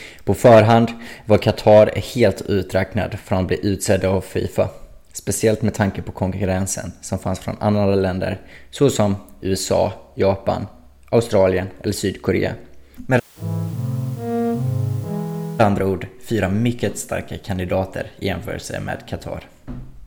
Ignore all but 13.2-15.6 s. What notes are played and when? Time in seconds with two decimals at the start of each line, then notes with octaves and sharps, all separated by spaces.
13.38 G#2 E3
13.72 A2 C3
14.20 A#3
14.58 G#2 C3
15.04 E3 G#3